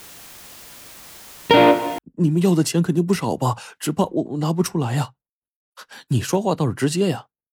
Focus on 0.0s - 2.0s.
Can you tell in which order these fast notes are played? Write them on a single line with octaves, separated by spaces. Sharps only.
A#4 D4 F4